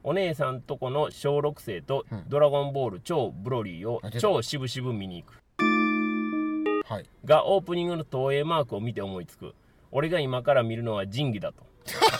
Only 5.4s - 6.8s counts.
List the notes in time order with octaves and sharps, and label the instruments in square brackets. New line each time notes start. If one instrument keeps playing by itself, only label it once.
[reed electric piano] A3 D#4 F4 [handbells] D6 A6 D7
[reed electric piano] D#4
[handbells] G#4